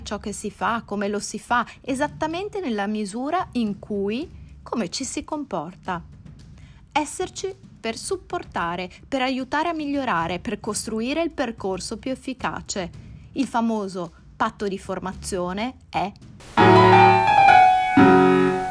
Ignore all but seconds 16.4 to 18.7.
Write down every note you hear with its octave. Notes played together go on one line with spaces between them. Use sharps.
A2 F#3 G#5 A#5
B5
A#5
G5 A5
G#5
G5
F#5 G#5
C#3 F#3